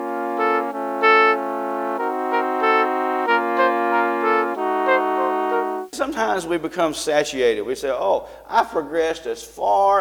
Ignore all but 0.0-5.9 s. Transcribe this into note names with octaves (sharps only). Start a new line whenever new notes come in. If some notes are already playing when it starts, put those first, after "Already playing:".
Already playing: A#3 C#4 F4
A4
A3 C#4 F4
A4
C4 D#4 F#4 A#4
A#4
A4
A#3 C#4 F4 A#4
C5
A#4
A4
A3 D#4 F#4
C5
C5
A#4